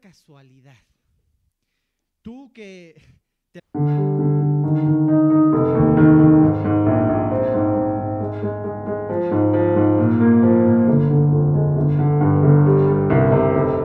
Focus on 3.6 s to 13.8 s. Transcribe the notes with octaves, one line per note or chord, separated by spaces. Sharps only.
D3
G3
D3
D3
D#3
D#3
D#4
D#4
F1
D#2
D#3
D#3
G#2
G#2
A#1
A#1
C4
G#2
G#2
G#2
G#3
G#3
G#3
G#3
F3
G#2
F3
G#2
A#2
A#3
F3
A#2
G1
D3
F2
G#3
G1
D3
G2
G1
G3
G3
C2
C3
F1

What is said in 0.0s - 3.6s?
casualidad, tú que te